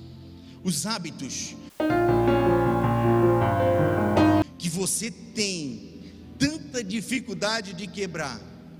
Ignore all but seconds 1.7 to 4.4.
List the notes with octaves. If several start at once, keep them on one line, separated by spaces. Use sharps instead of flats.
D#4
A#1 F4
A#1
A#2 C#4
F3
A#1
A#1
A#2
F3
G2
C4
D#3
G#3
G2 D#4